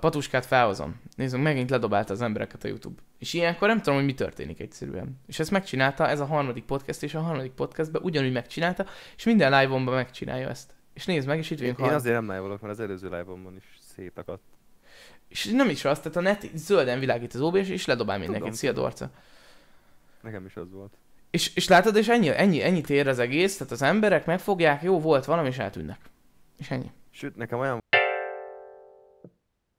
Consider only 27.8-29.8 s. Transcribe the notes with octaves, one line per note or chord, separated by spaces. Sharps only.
G4 A4 C5 D5 F5 F#5